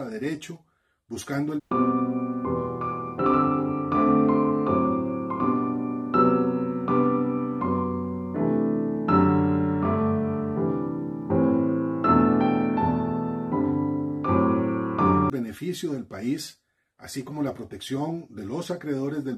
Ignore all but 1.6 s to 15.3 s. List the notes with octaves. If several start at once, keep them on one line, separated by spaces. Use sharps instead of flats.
B2 G3 C4 D6
E2 B2 G3 B3 C6
D6
D3 G3 C4 E6
D6
E6
D3 A3 C4 D6
C6
A2 F#3 C4 D6
C6
B2 G3 D4 D6
C3 F#3 B3 E6
C3 G3 B3 D4 D6
F#2 F#3 B3 C6
C3 E3 A3 D4
F#2 D3 G3 E6
G2 D3 A3 D6
C3 E3 G3 D4
A2 E3 G3 C4
E2 B2 A3 D4 E6
G5
E2 B2 A3 A5
G2 D3 G3 C4 B5
A2 F#3 C4 D6
F#2 D3 G3 D6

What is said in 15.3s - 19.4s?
beneficio del país así como la protección de los acreedores del